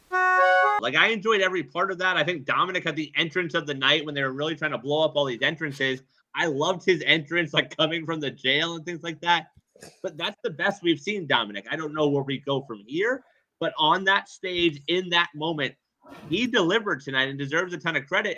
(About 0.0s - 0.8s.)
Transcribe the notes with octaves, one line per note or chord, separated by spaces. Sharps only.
F#4
C#5 F#5
G#4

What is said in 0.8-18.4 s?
Like I enjoyed every part of that. I think Dominic had the entrance of the night when they were really trying to blow up all these entrances. I loved his entrance, like coming from the jail and things like that. But that's the best we've seen Dominic. I don't know where we go from here, but on that stage in that moment, he delivered tonight and deserves a ton of credit.